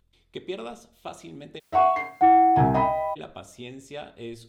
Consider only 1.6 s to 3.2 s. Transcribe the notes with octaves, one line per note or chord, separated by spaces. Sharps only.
E5 F#5 C#6
C7
E4 F#5
C2 C3 G#5
D#5 G5 B5